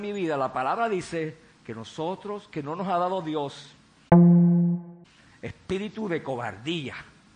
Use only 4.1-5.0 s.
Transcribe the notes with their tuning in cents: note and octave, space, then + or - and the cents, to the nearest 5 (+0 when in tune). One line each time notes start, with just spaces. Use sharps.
F3 -15